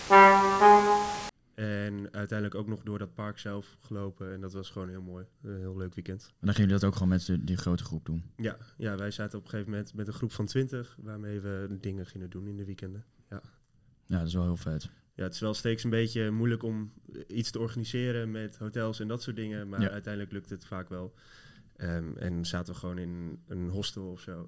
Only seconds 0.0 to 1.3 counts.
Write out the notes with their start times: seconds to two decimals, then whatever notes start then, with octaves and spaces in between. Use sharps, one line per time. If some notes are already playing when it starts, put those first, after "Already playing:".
0.11 G3
0.61 G#3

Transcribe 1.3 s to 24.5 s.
En uiteindelijk ook nog door dat park zelf gelopen. En dat was gewoon heel mooi. Een heel leuk weekend. En dan gingen jullie dat ook gewoon met die grote groep doen? Ja, ja, wij zaten op een gegeven moment met een groep van twintig... waarmee we dingen gingen doen in de weekenden. Ja, ja dat is wel heel vet. Ja, het is wel steeds een beetje moeilijk om iets te organiseren met hotels en dat soort dingen. Maar ja. uiteindelijk lukt het vaak wel. Um, en zaten we gewoon in een hostel of zo.